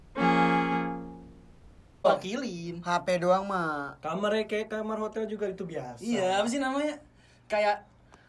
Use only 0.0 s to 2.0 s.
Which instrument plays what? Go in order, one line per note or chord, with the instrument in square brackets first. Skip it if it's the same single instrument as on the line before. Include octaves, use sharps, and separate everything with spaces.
[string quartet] F3 A#3 C#4 G#4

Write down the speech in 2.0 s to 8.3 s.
diwakilin. HP doang mah. Kamarnya kayak kamar hotel juga itu biasa. Iya, apa sih namanya? Kayak